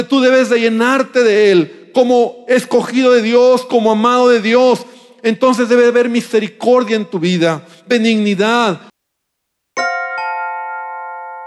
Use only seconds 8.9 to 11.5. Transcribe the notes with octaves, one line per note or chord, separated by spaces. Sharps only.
C5 F5 F#5 F6 A#6 C#7
A5